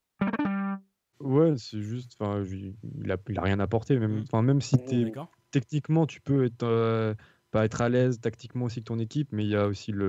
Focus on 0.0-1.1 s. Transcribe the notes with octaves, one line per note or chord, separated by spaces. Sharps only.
G3
A#3
A3
D4
G3